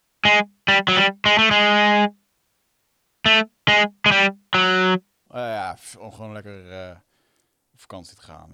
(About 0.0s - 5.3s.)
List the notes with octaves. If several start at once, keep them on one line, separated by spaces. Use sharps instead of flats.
G#3
G3
F#3
G3
G#3
A3
G#3
A3
G#3
G#3
G3
F#3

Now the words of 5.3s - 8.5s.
Eh, ja, om gewoon lekker eh, op vakantie te gaan.